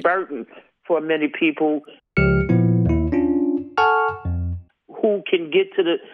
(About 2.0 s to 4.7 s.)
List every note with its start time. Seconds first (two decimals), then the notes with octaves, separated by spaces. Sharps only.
2.17 C#2 F3 G4 F6 C#7
2.49 A#2 F3 B3 E4
2.86 D#2 E4
3.12 C#4 D4 F4
3.78 A4 F#5 G#5 A5 C#6 F6
4.25 F2